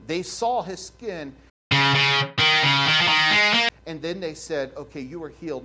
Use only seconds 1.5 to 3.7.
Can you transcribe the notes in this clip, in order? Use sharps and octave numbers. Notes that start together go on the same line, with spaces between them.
C#3
C#3
D#3
C#3
D#3
F3
D#3
G#3
A#3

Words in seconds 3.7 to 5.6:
and then they said, Okay, you are healed.